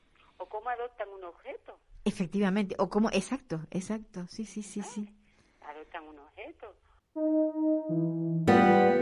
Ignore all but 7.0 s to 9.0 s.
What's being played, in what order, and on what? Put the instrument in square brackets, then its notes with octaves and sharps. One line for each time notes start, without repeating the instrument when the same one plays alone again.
[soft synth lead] D#4
E3
[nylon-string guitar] G3 B3 [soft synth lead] F4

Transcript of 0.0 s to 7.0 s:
o cómo adoptan un objeto. Efectivamente. O cómo, exacto, exacto. Sí, sí, sí, sí. adoptan un objeto